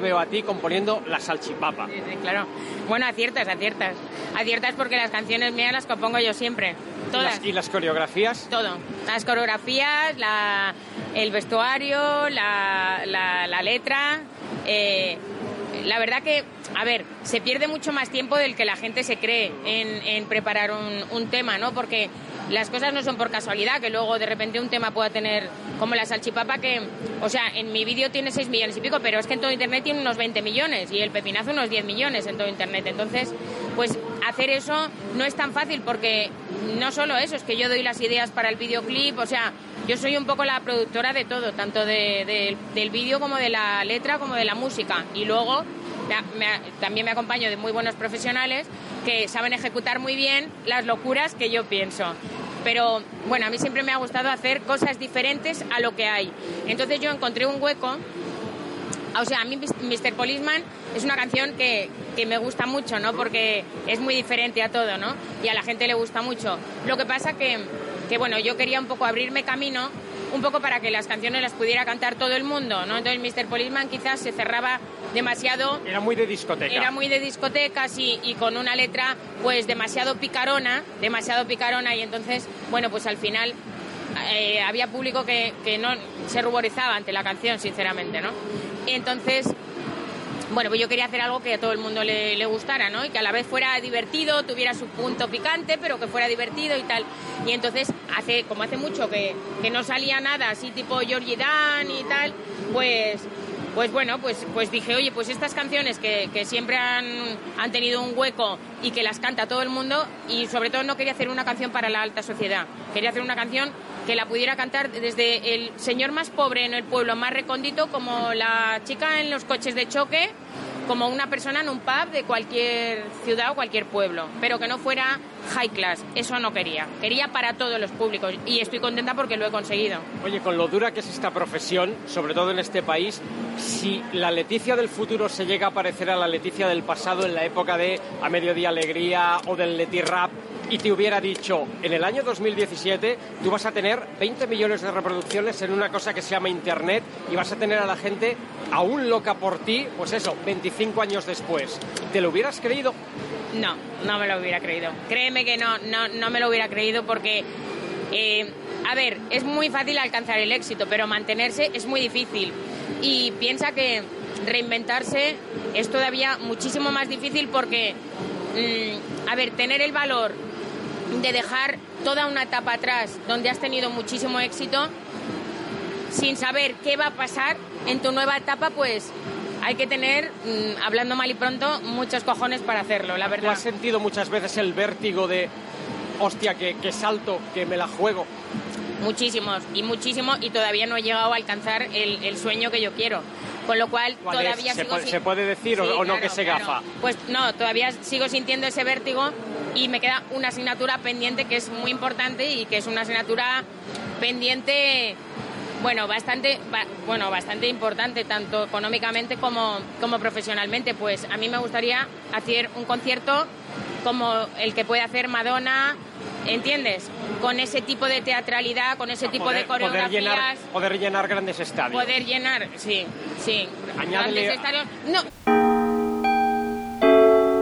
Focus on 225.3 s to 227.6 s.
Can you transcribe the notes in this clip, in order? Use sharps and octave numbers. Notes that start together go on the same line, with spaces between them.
A#3 D#4 G#4 G5
G5
C#4 F#4 A4 E5